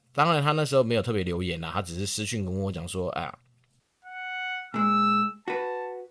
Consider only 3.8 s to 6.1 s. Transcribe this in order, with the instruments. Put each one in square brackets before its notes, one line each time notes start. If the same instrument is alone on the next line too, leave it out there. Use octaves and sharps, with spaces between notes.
[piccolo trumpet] F#5
[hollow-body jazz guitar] A#2 G#3 [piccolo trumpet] E6
[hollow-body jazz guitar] F#4 B4 [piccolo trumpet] A5